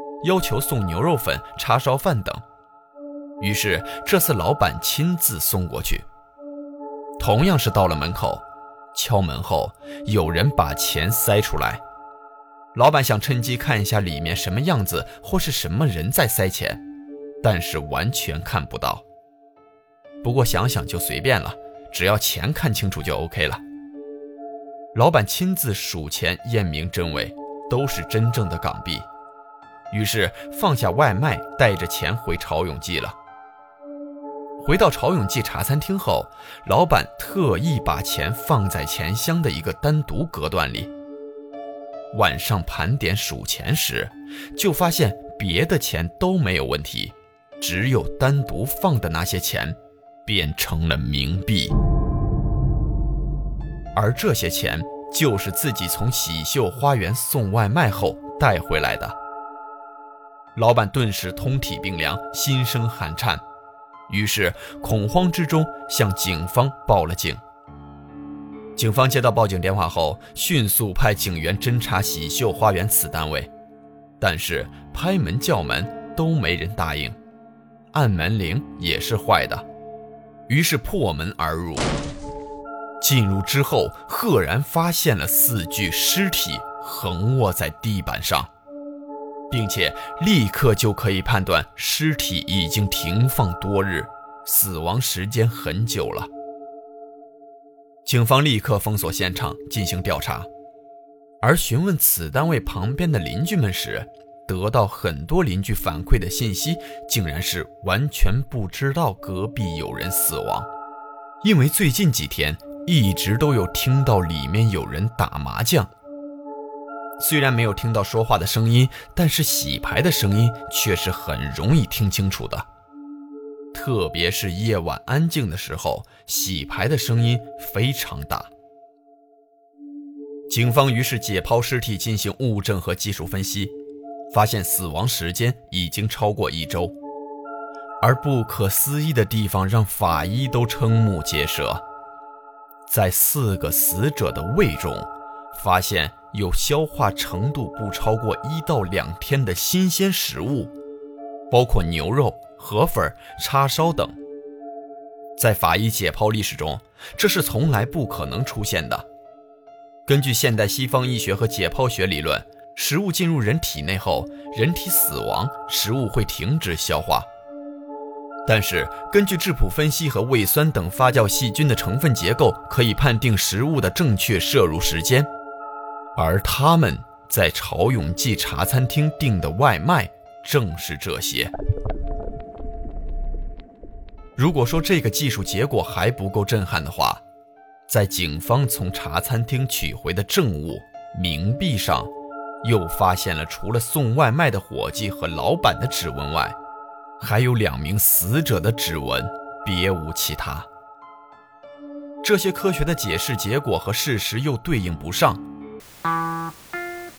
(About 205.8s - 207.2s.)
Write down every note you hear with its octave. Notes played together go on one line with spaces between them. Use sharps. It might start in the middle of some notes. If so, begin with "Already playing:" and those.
E3
F4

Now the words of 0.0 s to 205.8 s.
要求送牛肉粉、叉烧饭等。于是这次老板亲自送过去。同样是到了门口，敲门后有人把钱塞出来。老板想趁机看一下里面什么样子，或是什么人在塞钱，但是完全看不到。不过想想就随便了，只要钱看清楚就 OK 了。老板亲自数钱验明真伪。都是真正的港币，于是放下外卖，带着钱回潮永记了。回到潮永记茶餐厅后，老板特意把钱放在钱箱的一个单独隔断里。晚上盘点数钱时，就发现别的钱都没有问题，只有单独放的那些钱变成了冥币，而这些钱。就是自己从喜秀花园送外卖后带回来的。老板顿时通体冰凉，心生寒颤，于是恐慌之中向警方报了警。警方接到报警电话后，迅速派警员侦查喜秀花园此单位，但是拍门叫门都没人答应，按门铃也是坏的，于是破门而入。进入之后，赫然发现了四具尸体横卧在地板上，并且立刻就可以判断尸体已经停放多日，死亡时间很久了。警方立刻封锁现场进行调查，而询问此单位旁边的邻居们时，得到很多邻居反馈的信息，竟然是完全不知道隔壁有人死亡，因为最近几天。一直都有听到里面有人打麻将，虽然没有听到说话的声音，但是洗牌的声音却是很容易听清楚的。特别是夜晚安静的时候，洗牌的声音非常大。警方于是解剖尸体进行物证和技术分析，发现死亡时间已经超过一周。而不可思议的地方让法医都瞠目结舌。在四个死者的胃中，发现有消化程度不超过一到两天的新鲜食物，包括牛肉、河粉、叉烧等。在法医解剖历史中，这是从来不可能出现的。根据现代西方医学和解剖学理论，食物进入人体内后，人体死亡，食物会停止消化。但是，根据质谱分析和胃酸等发酵细菌的成分结构，可以判定食物的正确摄入时间。而他们在朝永记茶餐厅订的外卖正是这些。如果说这个技术结果还不够震撼的话，在警方从茶餐厅取回的证物冥币上，又发现了除了送外卖的伙计和老板的指纹外。还有两名死者的指纹，别无其他。这些科学的解释结果和事实又对应不上。